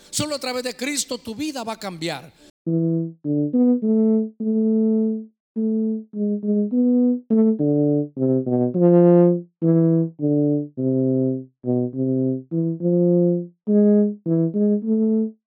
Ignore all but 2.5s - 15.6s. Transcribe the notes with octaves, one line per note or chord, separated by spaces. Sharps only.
E3
D3
B3
A3
A3
A3
G#3
G#3
B3
A3
D3
C3
B2
F3
E3
D3
C3
B2
C3
E3
F3
G#3
E3
G#3
A3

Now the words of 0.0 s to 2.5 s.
Solo a través de Cristo tu vida va a cambiar.